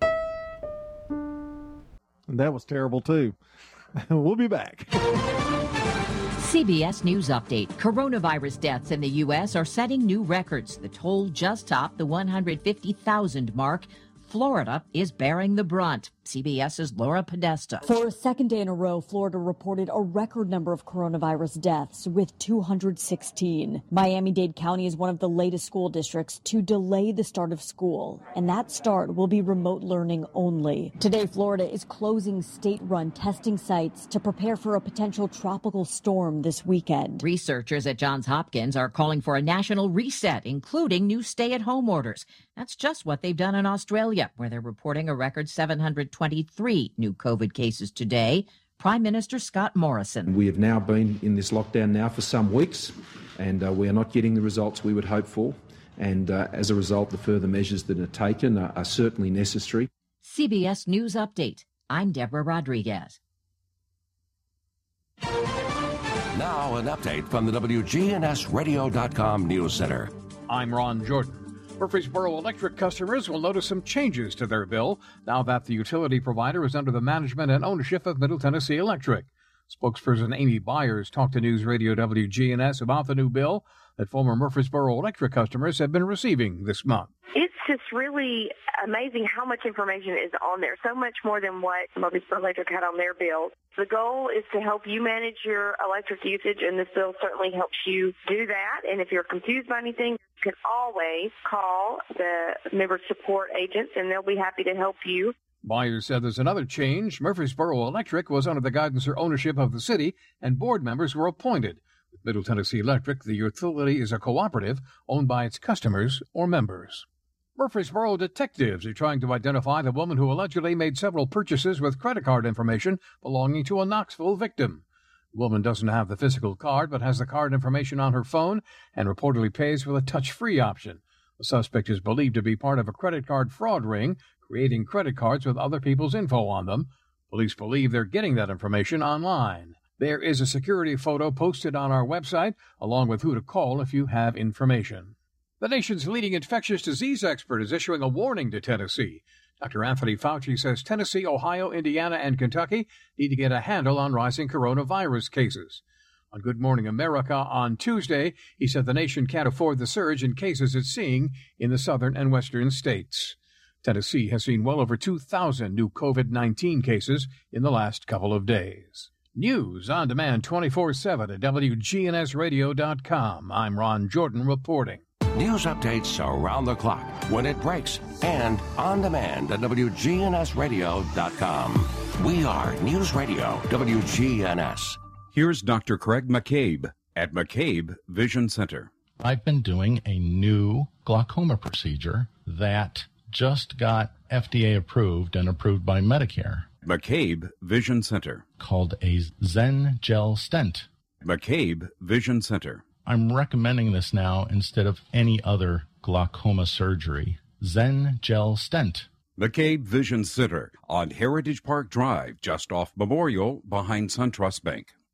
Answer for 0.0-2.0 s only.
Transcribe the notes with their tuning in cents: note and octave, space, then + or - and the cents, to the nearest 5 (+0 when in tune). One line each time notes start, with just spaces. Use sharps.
E5 -30
D5 +45
D4 +5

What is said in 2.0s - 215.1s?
and that was terrible too. we'll be back. CBS News Update. Coronavirus deaths in the U.S. are setting new records. The toll just topped the 150,000 mark. Florida is bearing the brunt. CBS's Laura Podesta. For a second day in a row, Florida reported a record number of coronavirus deaths with 216. Miami-Dade County is one of the latest school districts to delay the start of school, and that start will be remote learning only. Today, Florida is closing state-run testing sites to prepare for a potential tropical storm this weekend. Researchers at Johns Hopkins are calling for a national reset, including new stay-at-home orders. That's just what they've done in Australia, where they're reporting a record 723 new COVID cases today. Prime Minister Scott Morrison. We have now been in this lockdown now for some weeks, and uh, we are not getting the results we would hope for. And uh, as a result, the further measures that are taken are, are certainly necessary. CBS News Update. I'm Deborah Rodriguez. Now, an update from the WGNSradio.com News Center. I'm Ron Jordan. Murfreesboro Electric customers will notice some changes to their bill now that the utility provider is under the management and ownership of Middle Tennessee Electric. Spokesperson Amy Byers talked to News Radio WGNS about the new bill that former Murfreesboro Electric customers have been receiving this month. It's just really amazing how much information is on there. So much more than what Murfreesboro Electric had on their bill. The goal is to help you manage your electric usage, and this bill certainly helps you do that. And if you're confused by anything, you can always call the member support agents, and they'll be happy to help you. Byers said there's another change. Murfreesboro Electric was under the guidance or ownership of the city, and board members were appointed. With Middle Tennessee Electric, the utility is a cooperative owned by its customers or members. Murfreesboro detectives are trying to identify the woman who allegedly made several purchases with credit card information belonging to a Knoxville victim. The woman doesn't have the physical card, but has the card information on her phone and reportedly pays with a touch-free option. The suspect is believed to be part of a credit card fraud ring, creating credit cards with other people's info on them. Police believe they're getting that information online. There is a security photo posted on our website, along with who to call if you have information. The nation's leading infectious disease expert is issuing a warning to Tennessee. Dr. Anthony Fauci says Tennessee, Ohio, Indiana, and Kentucky need to get a handle on rising coronavirus cases. On Good Morning America on Tuesday, he said the nation can't afford the surge in cases it's seeing in the southern and western states. Tennessee has seen well over 2,000 new COVID-19 cases in the last couple of days. News on demand 24-7 at WGNSradio.com. I'm Ron Jordan reporting. News updates around the clock, when it breaks, and on demand at WGNSradio.com. We are News Radio WGNS. Here's Dr. Craig McCabe at McCabe Vision Center. I've been doing a new glaucoma procedure that just got FDA approved and approved by Medicare. McCabe Vision Center. Called a XEN Gel Stent. McCabe Vision Center. I'm recommending this now instead of any other glaucoma surgery. XEN Gel Stent. McCabe Vision Center on Heritage Park Drive, just off Memorial, behind SunTrust Bank.